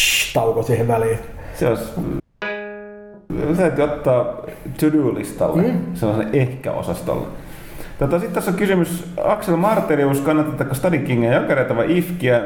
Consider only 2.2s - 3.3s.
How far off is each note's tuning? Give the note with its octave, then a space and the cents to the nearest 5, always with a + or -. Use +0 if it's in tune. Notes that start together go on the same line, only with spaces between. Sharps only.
G#3 -10 B4 +0